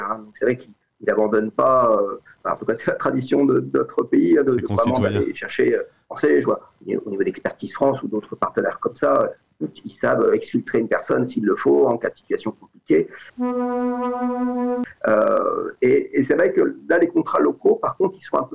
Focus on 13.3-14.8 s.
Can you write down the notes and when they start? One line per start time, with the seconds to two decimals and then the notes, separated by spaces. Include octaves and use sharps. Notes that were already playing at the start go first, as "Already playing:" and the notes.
13.38 B3
13.55 B3
14.53 B3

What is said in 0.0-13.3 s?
Hein. Donc c'est vrai qu'il n'abandonne pas. Euh, enfin, en tout cas, c'est la tradition de, notre pays hein, de, de vraiment aller chercher. Euh, français, je vois au niveau d'expertise France ou d'autres partenaires comme ça, ils savent exfiltrer une personne s'il le faut en cas de situation compliquée.